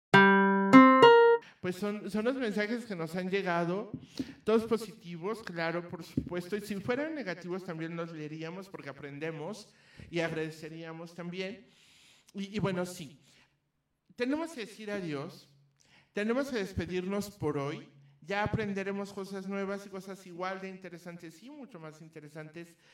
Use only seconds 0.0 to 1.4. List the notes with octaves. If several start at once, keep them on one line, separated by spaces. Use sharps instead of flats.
G3
C4
A#4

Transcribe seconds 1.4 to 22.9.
Pues son, son los mensajes que nos han llegado, todos positivos, claro, por supuesto, y si fueran negativos también los leeríamos porque aprendemos y agradeceríamos también. Y, bueno, sí, tenemos que decir adiós, tenemos que despedirnos por hoy. Ya aprenderemos cosas nuevas y cosas igual de interesantes y mucho más interesantes